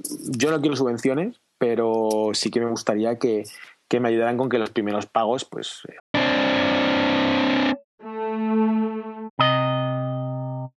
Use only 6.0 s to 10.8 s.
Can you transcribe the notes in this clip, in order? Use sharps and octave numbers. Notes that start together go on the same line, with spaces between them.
C4 D4
A3
C3 D#5